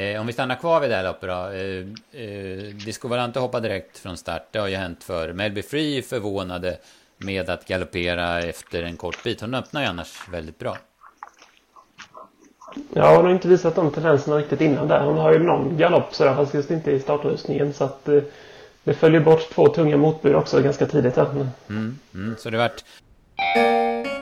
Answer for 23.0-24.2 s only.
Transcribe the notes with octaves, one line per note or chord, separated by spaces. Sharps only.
F5 G5
A#3 D5 G#5
C#4